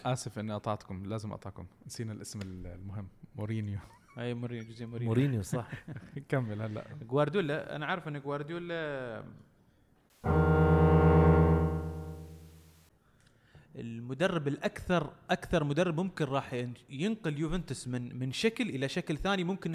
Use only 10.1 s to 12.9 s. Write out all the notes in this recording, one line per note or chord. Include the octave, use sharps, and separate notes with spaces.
E2 D#3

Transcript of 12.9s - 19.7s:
المدرب الأكثر أكثر مدرب ممكن راح ينقل يوفنتوس من من شكل إلى شكل ثاني ممكن